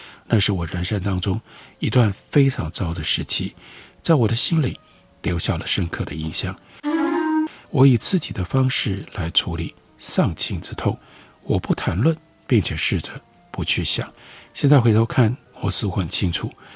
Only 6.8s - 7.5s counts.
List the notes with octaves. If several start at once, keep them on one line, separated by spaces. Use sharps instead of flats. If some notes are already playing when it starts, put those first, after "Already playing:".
D4
E4
C#4
F4
D#4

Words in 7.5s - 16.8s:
我以自己的方式来处理丧亲之痛，我不谈论，并且试着不去想。现在回头看，我似乎很清楚，